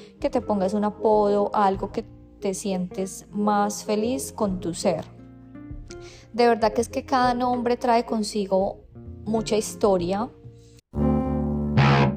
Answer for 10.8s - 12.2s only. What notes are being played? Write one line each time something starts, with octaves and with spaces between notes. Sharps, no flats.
D2 C4
D2
C#2